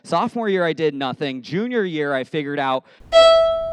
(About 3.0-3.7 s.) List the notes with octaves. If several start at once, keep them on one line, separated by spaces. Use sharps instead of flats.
E5